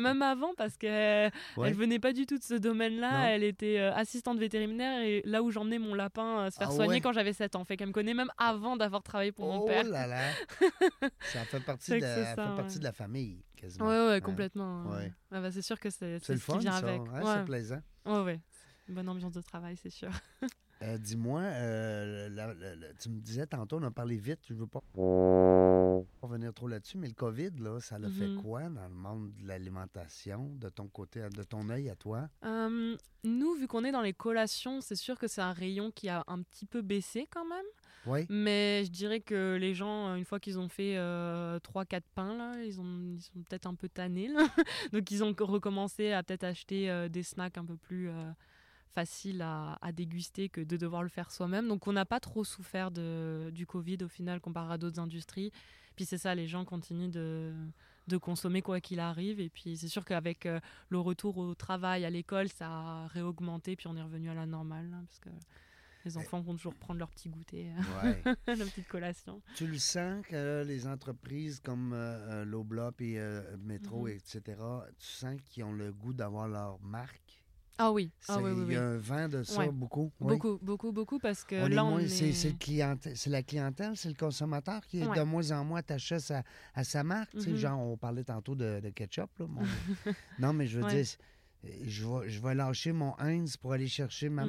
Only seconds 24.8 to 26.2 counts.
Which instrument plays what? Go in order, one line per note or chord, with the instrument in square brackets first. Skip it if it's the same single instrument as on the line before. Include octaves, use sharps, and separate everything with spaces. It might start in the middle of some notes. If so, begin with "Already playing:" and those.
[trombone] F#2